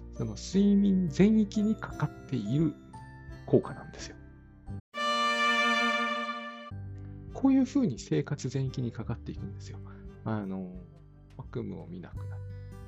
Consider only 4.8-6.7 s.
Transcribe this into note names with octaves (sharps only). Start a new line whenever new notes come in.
A#3 D5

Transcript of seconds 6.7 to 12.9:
こういうふうに生活全域にかかっていくんですよ。あの、悪夢を見なくなった。